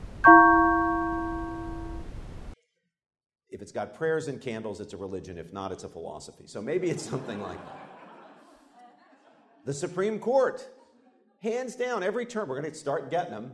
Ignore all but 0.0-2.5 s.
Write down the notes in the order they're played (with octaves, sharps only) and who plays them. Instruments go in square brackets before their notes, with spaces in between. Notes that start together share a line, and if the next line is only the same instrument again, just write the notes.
[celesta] E4 F5 A#5 C#6 G6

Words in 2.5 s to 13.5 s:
if it's got prayers and candles, it's a religion. If not, it's a philosophy. So maybe it's something like that. The Supreme Court, hands down, every term, we're going to start getting them.